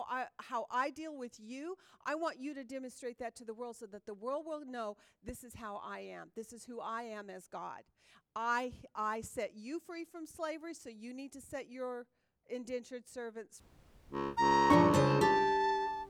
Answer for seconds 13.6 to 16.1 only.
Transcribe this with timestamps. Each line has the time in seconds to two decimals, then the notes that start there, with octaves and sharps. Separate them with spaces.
14.10 C#2
14.37 C#2 A#5
14.70 G2 A#2 F3 D4 C#6
14.94 C#3 C5 A5
15.21 G4 A5